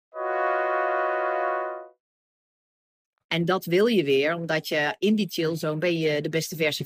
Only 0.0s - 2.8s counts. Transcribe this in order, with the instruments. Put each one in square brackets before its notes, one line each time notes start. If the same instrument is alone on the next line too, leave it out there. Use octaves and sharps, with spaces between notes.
[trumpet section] F4 F#4 B4 C#5 D#5 F5